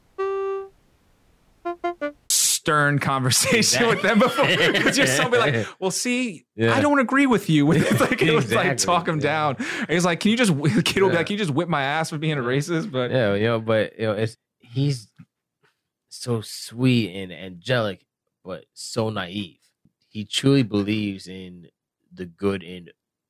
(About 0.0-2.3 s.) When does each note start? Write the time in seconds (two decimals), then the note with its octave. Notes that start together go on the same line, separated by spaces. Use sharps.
0.19 G4
1.65 F4
1.84 F4
2.02 D4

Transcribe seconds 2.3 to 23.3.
stern conversation with them before because you're be like well see Yeah. I don't agree with you with like it was like talk him yeah. down and he's like can you just the kid will be like can you just whip my ass for being a racist but yeah, you know, but you know, it's he's so sweet and angelic, but so naive. He truly believes in the good in